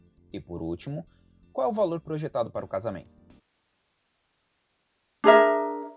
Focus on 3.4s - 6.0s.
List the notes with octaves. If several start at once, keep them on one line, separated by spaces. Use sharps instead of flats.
D4 G#4 A#4 E5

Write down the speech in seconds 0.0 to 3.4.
E por último, qual é o valor projetado para o casamento.